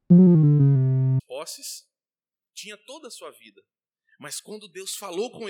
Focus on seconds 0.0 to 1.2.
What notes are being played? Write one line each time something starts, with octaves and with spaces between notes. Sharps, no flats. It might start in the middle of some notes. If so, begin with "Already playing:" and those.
F3
F#3
F3
D#3
D3
C#3
C3